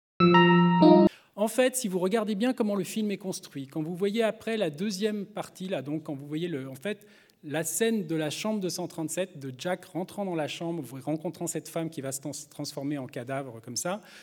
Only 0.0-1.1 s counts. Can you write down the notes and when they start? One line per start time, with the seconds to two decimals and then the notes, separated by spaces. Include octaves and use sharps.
0.20 F3 E6
0.34 A#5
0.81 G3 D#4 F4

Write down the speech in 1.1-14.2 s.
En fait, si vous regardez bien comment le film est construit, quand vous voyez après la deuxième partie, là, donc quand vous voyez le, en fait, la scène de la chambre de 137, de Jack rentrant dans la chambre, rencontrant cette femme qui va se transformer en cadavre comme ça,